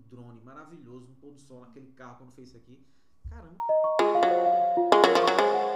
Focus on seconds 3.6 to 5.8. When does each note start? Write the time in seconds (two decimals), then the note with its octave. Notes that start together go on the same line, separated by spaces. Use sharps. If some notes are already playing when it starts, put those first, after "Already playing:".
Already playing: A#5
3.69 D#5
3.84 C#6
3.99 G#3 F4
4.15 F5
4.23 F#3
4.31 C5
4.46 F5
4.61 F5
4.77 F4
4.92 G#3 C#6
5.04 F#3 A#4
5.15 F3
5.23 F#3 C#6
5.38 G#3 C5
5.54 F#5